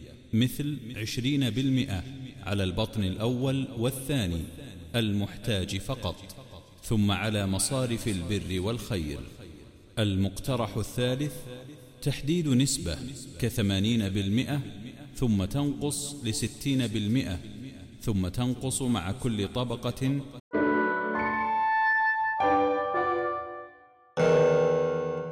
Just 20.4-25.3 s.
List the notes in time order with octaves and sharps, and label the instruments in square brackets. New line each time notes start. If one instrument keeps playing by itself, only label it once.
[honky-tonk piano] F#3 A3 D4 [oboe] B4
[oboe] A5 [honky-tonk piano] C6 C#7
[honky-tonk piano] D4 B4 G5 [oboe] D5
[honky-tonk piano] F4 B4 F#5 [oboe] D5
[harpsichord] E2 D#3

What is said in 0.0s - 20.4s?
مثل عشرين بالمئة على البطن الأول والثاني المحتاج فقط. ثم على مصارف البر والخير. المقترح الثالث تحديد نسبة كثمانين بالمئة ثم تنقص لستين بالمئة ثم تنقص مع كل طبقة